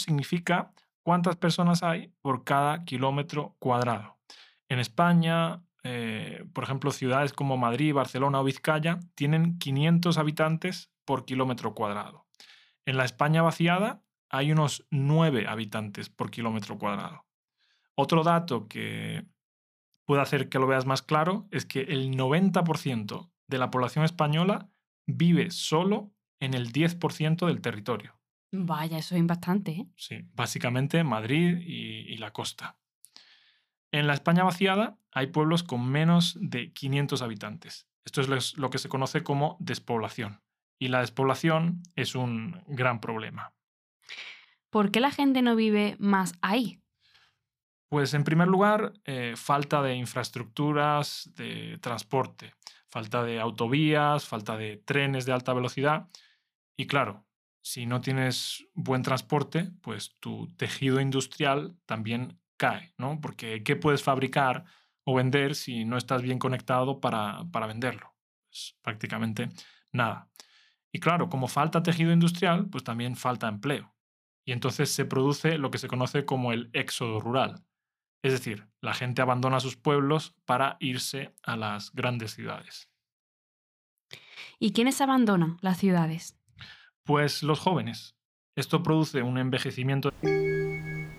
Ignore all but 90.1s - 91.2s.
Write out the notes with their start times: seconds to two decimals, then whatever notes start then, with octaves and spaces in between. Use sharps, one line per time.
90.23 D#3 G4 G#6 C#7